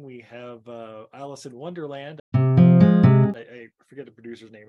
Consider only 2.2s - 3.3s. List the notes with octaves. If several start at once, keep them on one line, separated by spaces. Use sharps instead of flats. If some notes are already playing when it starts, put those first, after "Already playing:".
C3
F3
G#3
C3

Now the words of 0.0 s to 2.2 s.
We have uh, Alice in Wonderland.